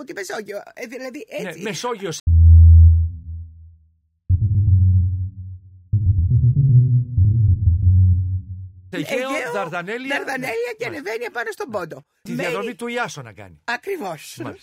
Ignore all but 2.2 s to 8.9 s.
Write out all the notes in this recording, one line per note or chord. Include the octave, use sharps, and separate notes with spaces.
E2
F#2
G#2
G#2
F#2
G#2
F#2
E2
B2
B2
C#3
B2
F#2
G#2
A2
F#2
E2
F#2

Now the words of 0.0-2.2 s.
τη Μεσόγειο. Ε, δηλαδή έτσι. Ναι, Μεσόγειος,